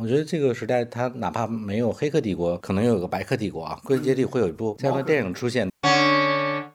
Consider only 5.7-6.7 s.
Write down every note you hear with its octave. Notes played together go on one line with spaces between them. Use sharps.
D3 C#4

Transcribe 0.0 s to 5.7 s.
我觉得这个时代，它哪怕没有《黑客帝国》，可能有个《白客帝国》啊，归根结底会有一部这样的电影出现。